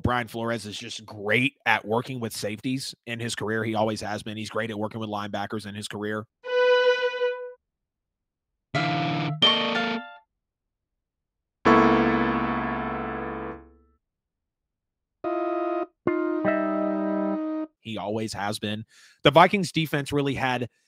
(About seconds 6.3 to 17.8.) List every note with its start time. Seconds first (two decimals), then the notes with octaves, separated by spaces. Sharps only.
6.46 B4
8.75 D3 E3 E5 F5
9.42 A#3 A4 D5 D#5 C#6 G7
9.75 F5 A5
11.65 C#2 A#3 B3 E4 A4 C#6
15.24 E4 F4 D#5
16.07 D#4 F4
16.45 G3 D#5 E5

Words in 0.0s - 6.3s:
Brian Flores is just great at working with safeties in his career. He always has been. He's great at working with linebackers in his career.